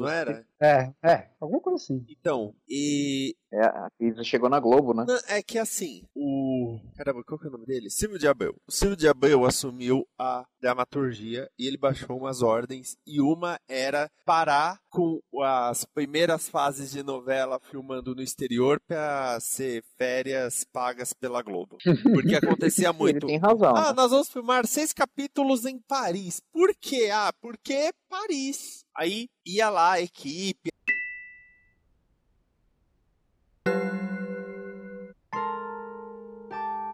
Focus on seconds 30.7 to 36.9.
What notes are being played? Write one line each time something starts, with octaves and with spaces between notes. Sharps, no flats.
B6 E7
F#3 G3 G4 B4 F#6 C7
G#3 A4 A#4 A5 C6
G4 A5 D6